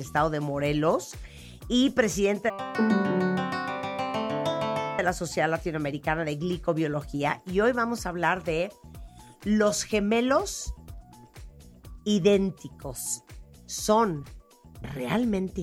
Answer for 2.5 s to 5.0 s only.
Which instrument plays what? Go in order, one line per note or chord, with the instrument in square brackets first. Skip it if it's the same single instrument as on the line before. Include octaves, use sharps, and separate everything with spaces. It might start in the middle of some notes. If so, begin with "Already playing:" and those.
Already playing: [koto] G3
C4
[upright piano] A3 [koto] F#4
[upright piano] G3 [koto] F#4
[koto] D3
[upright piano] F#3
[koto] F#4
C4
F#4
G3
G3
C4
A3
D3
E4
A3
A4